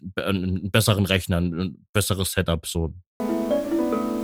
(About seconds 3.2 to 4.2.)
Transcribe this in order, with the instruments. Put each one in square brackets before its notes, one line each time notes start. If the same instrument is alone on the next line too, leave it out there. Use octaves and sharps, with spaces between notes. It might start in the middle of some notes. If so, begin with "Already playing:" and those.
Already playing: [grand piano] G#3 A3 B3 [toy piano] E5
[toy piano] E4
[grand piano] C#4 [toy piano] D5
[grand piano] D4
[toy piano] E4
[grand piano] B3
[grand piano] A3 [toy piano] A4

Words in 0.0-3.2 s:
einen besseren Rechner, ein besseres Setup, so